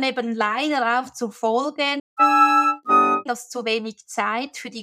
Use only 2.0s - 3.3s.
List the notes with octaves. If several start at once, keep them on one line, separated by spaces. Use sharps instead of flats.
D4 G#5 E6
A2 G3 B3 D4 D#6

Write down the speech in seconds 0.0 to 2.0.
eben leider auch zur Folge,